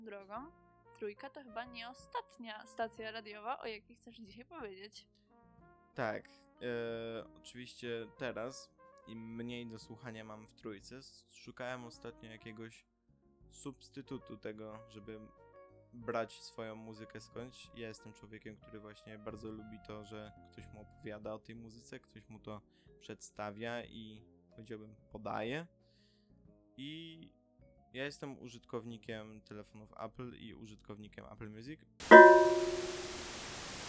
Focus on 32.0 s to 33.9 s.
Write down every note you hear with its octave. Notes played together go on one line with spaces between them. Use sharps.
F4 F#4 C#5 D#5